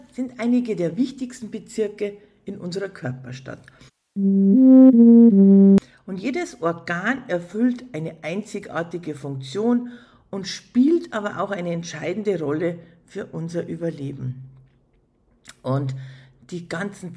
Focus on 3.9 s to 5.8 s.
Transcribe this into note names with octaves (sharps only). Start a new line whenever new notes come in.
G3
C4
A#3
G3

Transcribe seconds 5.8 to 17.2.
Und jedes Organ erfüllt eine einzigartige Funktion und spielt aber auch eine entscheidende Rolle für unser Überleben. Und die ganzen